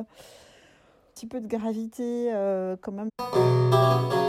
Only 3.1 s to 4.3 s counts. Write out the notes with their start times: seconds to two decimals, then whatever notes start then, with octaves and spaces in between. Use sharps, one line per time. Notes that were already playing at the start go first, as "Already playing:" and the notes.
3.19 B3
3.33 E2 B2 F#3
3.72 E4 G4
3.82 C#4
3.91 B3
4.10 C#3 F#3 C#4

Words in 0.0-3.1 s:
un petit peu de gravité euh, quand même